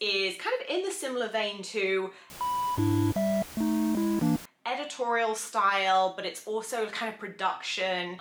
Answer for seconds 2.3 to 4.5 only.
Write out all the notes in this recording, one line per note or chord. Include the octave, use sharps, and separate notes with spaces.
B5
G#2 D4 E4
G3 E5
A3 D#4
G#3 E4
E3 A#3 D4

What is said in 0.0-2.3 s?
is kind of in the similar vein to